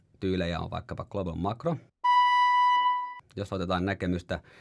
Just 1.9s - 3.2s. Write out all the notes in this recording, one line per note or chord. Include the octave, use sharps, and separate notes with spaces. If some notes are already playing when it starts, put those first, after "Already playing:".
B5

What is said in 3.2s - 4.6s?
jos otetaan näkemystä